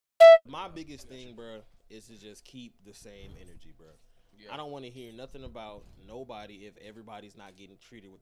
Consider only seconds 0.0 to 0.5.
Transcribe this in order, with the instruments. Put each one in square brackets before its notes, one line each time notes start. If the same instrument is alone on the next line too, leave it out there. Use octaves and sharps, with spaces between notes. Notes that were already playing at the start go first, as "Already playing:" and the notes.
[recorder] E5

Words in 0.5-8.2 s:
to my go. biggest thing, bro, is to just keep the same energy, bro. Yeah. I don't want to hear nothing about nobody if everybody's not getting treated with